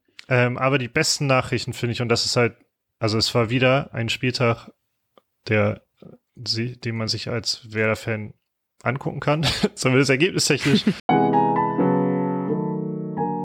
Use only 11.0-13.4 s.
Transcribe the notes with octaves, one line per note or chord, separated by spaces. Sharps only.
C3 E3 G#3 B3 F#5 G#5
G#5 A#5
A5 B5
C#3 F#3 B3
D#3 F#3 A3
D3 F#3 A#3 G#5 A#5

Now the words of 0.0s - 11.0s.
Ähm, aber die besten Nachrichten finde ich, und das ist halt, also es war wieder ein Spieltag, der, den man sich als Werder-Fan angucken kann, zumindest ergebnistechnisch.